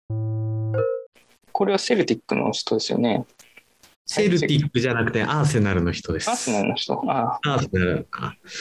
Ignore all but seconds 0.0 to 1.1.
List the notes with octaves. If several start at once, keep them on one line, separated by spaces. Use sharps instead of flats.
A2
A#4 C5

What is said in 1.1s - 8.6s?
これはセルティックの人ですよね。セルティックじゃなくてアーセナルの人です。アーセナルの人。ああアーセナル。あ